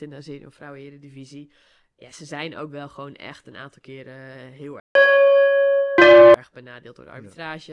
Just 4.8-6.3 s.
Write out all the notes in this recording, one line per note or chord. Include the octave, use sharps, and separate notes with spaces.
C#5
F4 D5